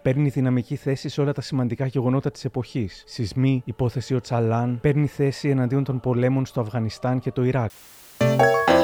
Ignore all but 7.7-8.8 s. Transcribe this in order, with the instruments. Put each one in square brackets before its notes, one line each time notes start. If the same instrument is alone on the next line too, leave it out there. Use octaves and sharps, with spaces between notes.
[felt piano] C3 [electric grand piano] A3 D5
[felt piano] A#4 E5 G5 [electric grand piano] C#5 G#6
[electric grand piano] C#6
[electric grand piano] F2 E4 [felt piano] C5 D5 G5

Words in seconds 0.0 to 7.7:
Παίρνει δυναμική θέση σε όλα τα σημαντικά γεγονότα της εποχής. Σεισμοί, υπόθεση ο Τσαλάν, παίρνει θέση εναντίον των πολέμων στο Αφγανιστάν και το Ιράκ.